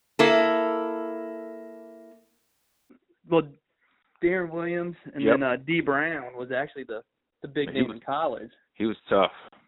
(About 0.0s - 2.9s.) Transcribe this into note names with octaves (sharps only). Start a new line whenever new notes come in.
A#3 E4 A4